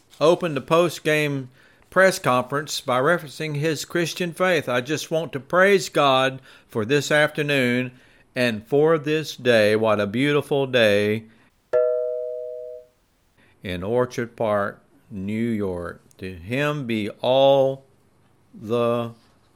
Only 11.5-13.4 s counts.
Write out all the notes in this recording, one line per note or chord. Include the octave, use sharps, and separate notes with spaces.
B4 D#5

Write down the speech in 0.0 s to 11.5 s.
opened the post game press conference by referencing his Christian faith. I just want to praise God for this afternoon and for this day. What a beautiful day